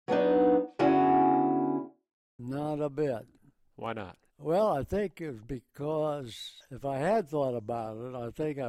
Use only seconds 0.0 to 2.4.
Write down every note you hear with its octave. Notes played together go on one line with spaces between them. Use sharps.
F#3 B3 D4 D#4
D3 B3 C#4 E4 F#4 G#4